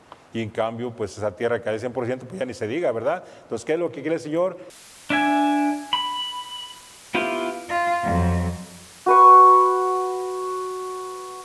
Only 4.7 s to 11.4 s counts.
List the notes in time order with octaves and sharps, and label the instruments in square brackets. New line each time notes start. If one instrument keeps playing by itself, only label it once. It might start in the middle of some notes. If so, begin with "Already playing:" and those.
[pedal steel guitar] D4 E5 G#5
B5
B3 E4 F4 G4
[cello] F4
F2 F#3
[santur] F#4 B4 C#6